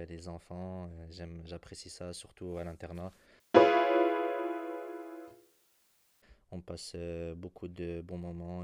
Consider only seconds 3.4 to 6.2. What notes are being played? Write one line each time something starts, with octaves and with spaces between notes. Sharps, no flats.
E4 F4 G#4 B4 C#5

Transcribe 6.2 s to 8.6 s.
On passe euh, beaucoup de bons moments